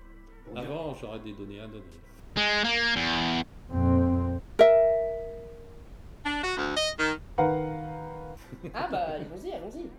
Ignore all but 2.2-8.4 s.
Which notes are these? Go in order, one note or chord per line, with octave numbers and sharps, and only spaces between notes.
G#3
A#3
E2
F2 A#2 C4
A#4 E5
D4
F#4
D2
D#5
D#3
D#3 B4 F5 F#5 A#5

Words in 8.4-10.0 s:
Ah bah allons-y, allons-y.